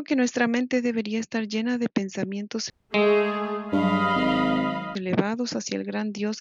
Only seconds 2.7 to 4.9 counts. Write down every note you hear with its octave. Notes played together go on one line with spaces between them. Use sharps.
G#3 A3 G#4
G2 F#3 D#5 F5 B5
G#1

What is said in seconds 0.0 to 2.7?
que nuestra mente debería estar llena de pensamientos